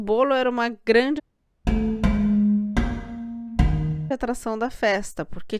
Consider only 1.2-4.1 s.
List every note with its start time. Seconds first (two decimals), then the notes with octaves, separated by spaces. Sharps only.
1.67 A3
2.04 G#3
2.77 A#3
3.59 D#3